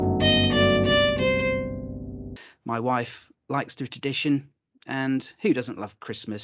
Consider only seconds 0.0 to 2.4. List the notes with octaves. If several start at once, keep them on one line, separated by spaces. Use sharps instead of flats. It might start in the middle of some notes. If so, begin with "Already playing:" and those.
Already playing: G1 F#2 F#3 A3 D#4
G1 D#5
F#2 F#3 A3 D#4 D5
C2 D5
C3 G3 C4 C5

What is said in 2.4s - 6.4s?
My wife likes the tradition, and who doesn't love Christmas?